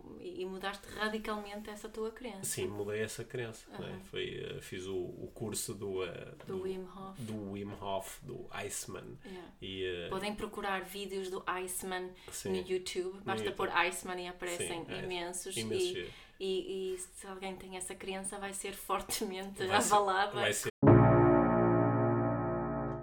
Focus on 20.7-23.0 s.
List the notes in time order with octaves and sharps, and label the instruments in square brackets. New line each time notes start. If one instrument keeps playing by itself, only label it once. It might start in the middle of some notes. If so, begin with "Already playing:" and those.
[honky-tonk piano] A#1 C#3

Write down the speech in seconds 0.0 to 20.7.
e mudaste radicalmente essa tua crença. Sim, mudei essa crença. não é? Foi, eh, fiz o, o curso do, eh, Do Wim Hof. do Wim Hof, do Iceman. Yeah. E, eh, Podem procurar vídeos do Iceman Sim. no YouTube. Basta YouTube. pôr Iceman e aparecem Sim, é. imensos. Imensos, e. e, e se alguém tem essa crença, vai ser fortemente Vai ser- abalada vai ser-